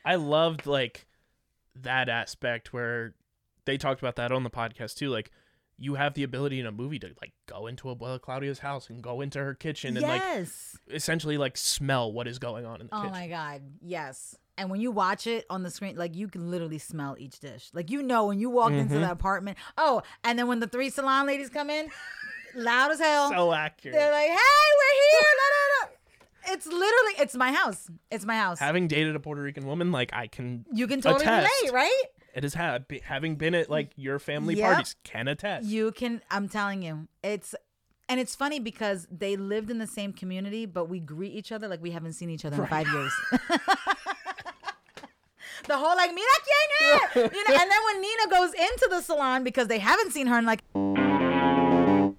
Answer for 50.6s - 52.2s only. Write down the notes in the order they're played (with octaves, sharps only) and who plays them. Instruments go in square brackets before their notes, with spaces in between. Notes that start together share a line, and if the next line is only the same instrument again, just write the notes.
[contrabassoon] G2
[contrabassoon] G2 [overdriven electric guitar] C3
[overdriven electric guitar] C#3
[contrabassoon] F2 [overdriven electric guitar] C3
[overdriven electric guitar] C#3
[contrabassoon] F2
F2
F2
G2